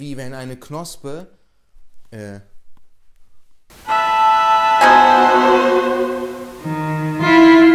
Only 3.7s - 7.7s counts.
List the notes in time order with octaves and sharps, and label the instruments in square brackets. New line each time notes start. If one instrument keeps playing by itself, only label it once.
[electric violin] B4 E5 [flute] A5
[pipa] F3 D#4 G#5 [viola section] B3 F#4 C5
[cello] D#3
E4 F4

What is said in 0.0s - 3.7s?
wie wenn eine Knospe äh,